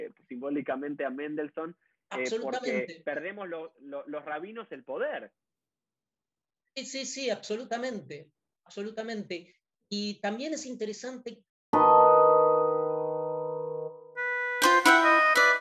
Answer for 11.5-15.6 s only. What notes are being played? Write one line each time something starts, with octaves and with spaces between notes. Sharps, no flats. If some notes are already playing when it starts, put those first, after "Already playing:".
D#3 B4 D#5 A5
B4
F4 C5 G5
E4 E5 F#5 G5
D#5
B4 D5 E5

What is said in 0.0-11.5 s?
simbólicamente a Mendelssohn, porque perdemos los rabinos el poder. Sí, sí, sí, absolutamente, absolutamente. Y también es interesante